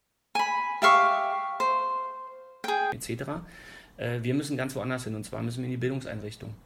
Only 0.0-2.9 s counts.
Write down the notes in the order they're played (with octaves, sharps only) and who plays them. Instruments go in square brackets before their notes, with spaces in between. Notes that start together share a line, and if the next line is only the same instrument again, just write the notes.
[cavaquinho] G#5 B5
G4 E5 F5 C#6
C5
G#4 G5